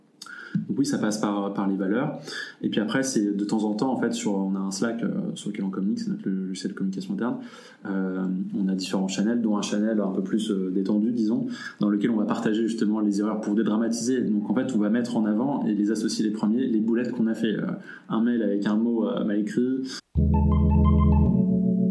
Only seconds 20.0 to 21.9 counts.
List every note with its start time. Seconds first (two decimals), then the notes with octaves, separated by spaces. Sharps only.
20.15 D#2 C#3 E3 G#3
20.34 A5
20.52 C6
20.70 A5
20.84 C6
20.98 C6
21.12 A5
21.26 C3 F#3 A3